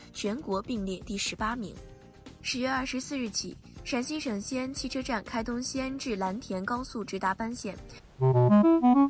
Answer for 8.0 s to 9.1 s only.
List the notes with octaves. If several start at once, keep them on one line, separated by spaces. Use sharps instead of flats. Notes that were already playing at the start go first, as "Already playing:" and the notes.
C3
B2
G#3
E4
B3
C#4